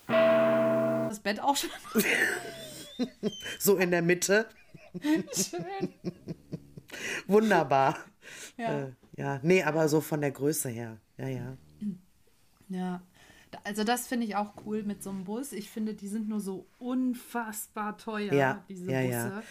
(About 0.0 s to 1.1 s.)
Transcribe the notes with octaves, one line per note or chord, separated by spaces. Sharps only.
C3 A#3 D#4 E5